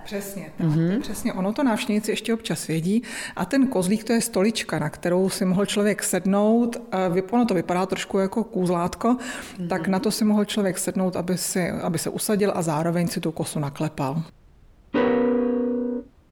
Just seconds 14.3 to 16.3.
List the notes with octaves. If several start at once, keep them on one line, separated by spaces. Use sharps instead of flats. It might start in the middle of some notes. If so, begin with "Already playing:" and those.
B3 C#4 G4 A#4 B4 C#5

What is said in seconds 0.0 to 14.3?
Přesně, tak, mm-hmm. přesně. Ono to návštěvníci ještě občas vědí. A ten kozlík to je stolička, na kterou si mohl člověk sednout sednout, ono to vypadá trošku jako kůzlátko, mm-hmm. tak na to si mohl člověk sednout, aby, si, aby se usadil a zároveň si tu kosu naklepal.